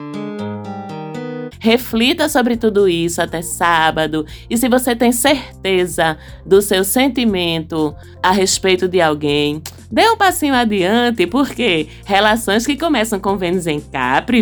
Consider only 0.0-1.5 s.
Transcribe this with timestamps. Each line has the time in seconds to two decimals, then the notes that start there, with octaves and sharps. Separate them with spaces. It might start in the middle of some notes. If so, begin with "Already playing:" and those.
Already playing: D3
0.14 G#3
0.39 G#2
0.65 G3
0.89 D#3
1.14 B3